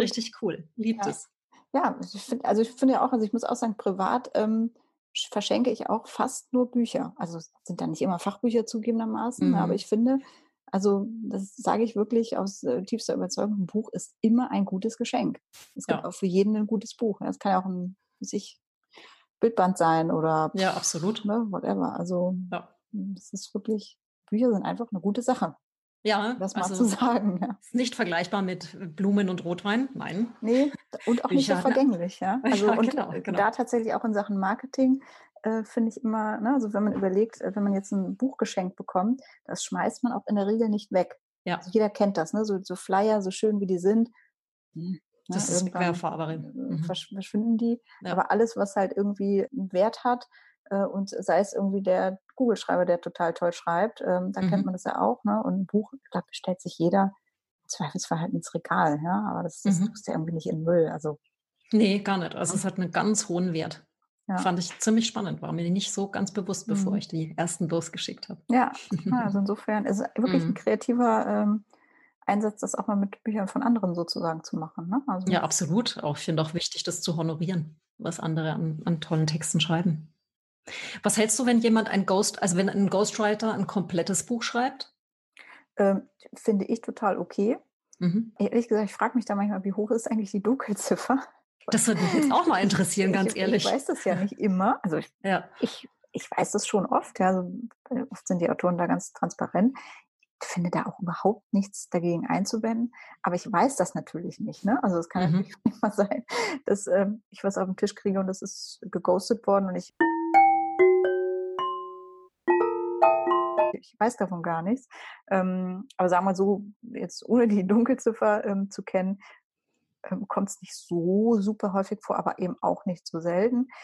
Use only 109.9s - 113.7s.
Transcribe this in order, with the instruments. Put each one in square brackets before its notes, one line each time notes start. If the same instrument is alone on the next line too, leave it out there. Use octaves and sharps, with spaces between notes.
[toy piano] E4
G5
F#4
C#5
C6
F4 A5
A4 A#4 A#5
E5 G5 A5 D#6
F4 C6
D#5 A5 B5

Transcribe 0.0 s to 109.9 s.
richtig cool. Liebt ja. es. Ja, ich find, also ich finde ja auch, also ich muss auch sagen, privat ähm, verschenke ich auch fast nur Bücher. Also sind da nicht immer Fachbücher zugegebenermaßen, mhm. aber ich finde, also das sage ich wirklich aus äh, tiefster Überzeugung, ein Buch ist immer ein gutes Geschenk. Es gibt ja. auch für jeden ein gutes Buch. Es kann ja auch ein sich Bildband sein oder ja absolut ne, whatever. Also ja. es ist wirklich Bücher sind einfach eine gute Sache. Ja, das mal also zu sagen. Ja. Ist nicht vergleichbar mit Blumen und Rotwein, nein. Nee, und auch nicht so vergänglich, ja. Also ja, und genau, genau. da tatsächlich auch in Sachen Marketing äh, finde ich immer, ne, also wenn man überlegt, äh, wenn man jetzt ein Buch geschenkt bekommt, das schmeißt man auch in der Regel nicht weg. Ja. Also jeder kennt das, ne? So, so Flyer, so schön wie die sind, hm, Das ne? ist Irgendwann Querfahrerin. Mhm. versch- verschwinden die. Ja. Aber alles, was halt irgendwie einen Wert hat, äh, und sei es irgendwie der Google-Schreiber, der total toll schreibt, ähm, da Mhm. kennt man das ja auch, ne? Und ein Buch, glaube, bestellt sich jeder Zweifelsfall halt ins Regal, ja. Aber das, das Mhm. tust du ja irgendwie nicht in den Müll. Also Nee, gar nicht. Also es hat einen ganz hohen Wert. Ja. Fand ich ziemlich spannend, war mir nicht so ganz bewusst, bevor Mhm. ich die ersten losgeschickt habe. ja, ja, also insofern ist es wirklich Mhm. ein kreativer ähm, Einsatz, das auch mal mit Büchern von anderen sozusagen zu machen. Ne? Also Ja, absolut. Auch ich finde auch wichtig, das zu honorieren, was andere an, an tollen Texten schreiben. Was hältst du, wenn jemand ein Ghost, also wenn ein Ghostwriter ein komplettes Buch schreibt? Ähm, finde ich total okay. Mhm. Ehrlich gesagt, ich frage mich da manchmal, wie hoch ist eigentlich die Dunkelziffer? Das würde mich jetzt auch mal interessieren, ganz ich, ehrlich. Ich weiß das ja nicht immer. Also ich, Ja. ich, ich weiß das schon oft. Ja, also äh, oft sind die Autoren da ganz transparent. Ich finde da auch überhaupt nichts dagegen einzuwenden. Aber ich weiß das natürlich nicht. Ne? Also es kann Mhm. natürlich nicht mal sein, dass ähm, ich was auf den Tisch kriege und das ist geghostet worden und ich,